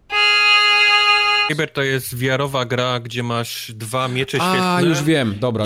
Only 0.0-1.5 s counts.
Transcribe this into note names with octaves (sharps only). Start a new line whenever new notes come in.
G#4 F6